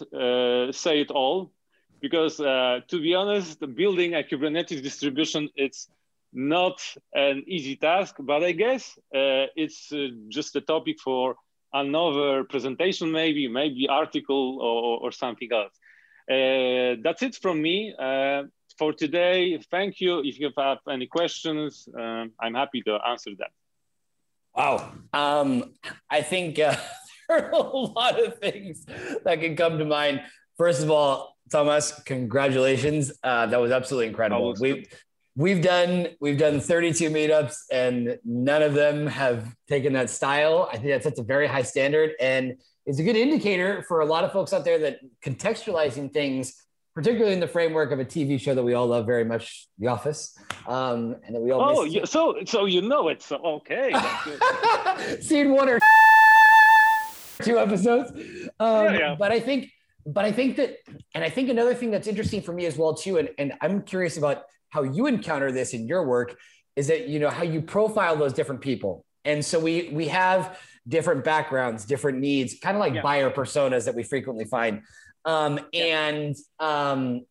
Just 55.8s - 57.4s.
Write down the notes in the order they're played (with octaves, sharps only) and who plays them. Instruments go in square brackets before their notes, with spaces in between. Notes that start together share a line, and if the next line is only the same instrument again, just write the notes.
[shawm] A5